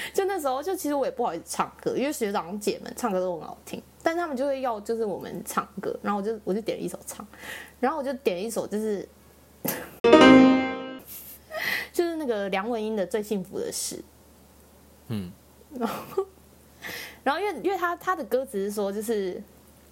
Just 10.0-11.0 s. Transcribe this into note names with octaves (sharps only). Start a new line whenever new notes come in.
A#3
D#4
C4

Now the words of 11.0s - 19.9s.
就是那个梁文音的《最幸福的事》，嗯，然后，然后因为因为他他的歌词是说，就是